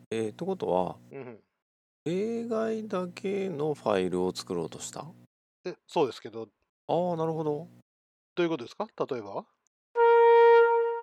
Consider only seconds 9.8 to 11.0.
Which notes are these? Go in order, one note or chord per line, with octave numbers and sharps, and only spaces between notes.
A#4